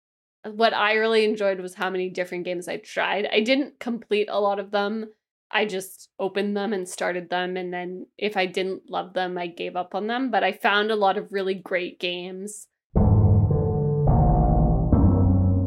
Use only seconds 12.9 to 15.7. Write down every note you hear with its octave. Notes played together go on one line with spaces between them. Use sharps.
F2 G#2 D3 E3
D3
D#1 A1 C3 A#3
F#2 A#3 C4 C#4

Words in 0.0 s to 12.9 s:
what I really enjoyed was how many different games I tried. I didn't complete a lot of them. I just opened them and started them and then if I didn't love them, I gave up on them, but I found a lot of really great games